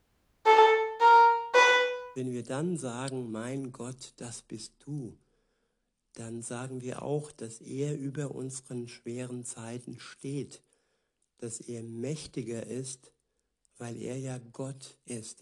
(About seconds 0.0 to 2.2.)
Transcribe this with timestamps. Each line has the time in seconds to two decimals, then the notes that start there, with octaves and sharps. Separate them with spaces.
0.46 A4
1.00 A#4
1.55 B4